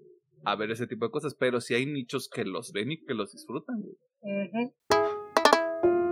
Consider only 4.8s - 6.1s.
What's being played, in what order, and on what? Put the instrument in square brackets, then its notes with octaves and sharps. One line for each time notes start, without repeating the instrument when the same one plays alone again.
[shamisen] E4 [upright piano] G#4
[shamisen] E4
D4
E4
[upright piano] F4